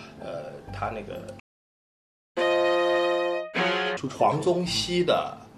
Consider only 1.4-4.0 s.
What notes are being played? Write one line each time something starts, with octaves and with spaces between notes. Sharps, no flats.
F3 D#5
F3 F#3 G#4